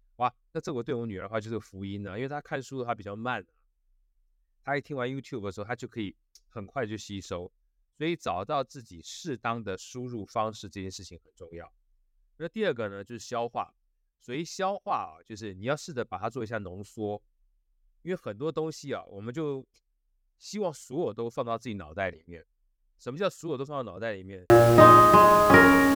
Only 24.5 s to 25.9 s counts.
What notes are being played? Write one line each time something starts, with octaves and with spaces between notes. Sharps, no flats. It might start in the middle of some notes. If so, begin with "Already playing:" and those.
Already playing: A#2
G#3 D#4
G#3
C#4 A#4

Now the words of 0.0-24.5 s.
哇，那这个对我女儿的话就是福音了，因为她看书的话比较慢。她一听完 YouTube 的时候，她就可以 很快就吸收，所以找到自己适当的输入方式这件事情很重要。那第二个呢，就是消化。所以消化啊，就是你要试着把它做一下浓缩，因为很多东西啊，我们就希望所有都放到自己脑袋里面。什么叫所有都放到脑袋里面？